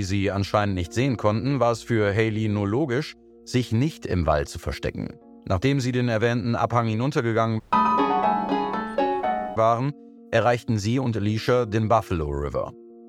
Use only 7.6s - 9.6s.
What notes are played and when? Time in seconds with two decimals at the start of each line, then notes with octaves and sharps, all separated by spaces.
7.73 A3 B5 D#6
7.85 B5 D#6
7.98 C#4 G#4 A5 C#6
8.10 F#5 A5
8.22 A3 E5 G#5
8.49 C#4 G#4
8.73 A3
8.98 C#4 F#4 C#5
9.23 A3 D#5 F#5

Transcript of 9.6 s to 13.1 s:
waren, erreichten sie und Alicia den Buffalo River.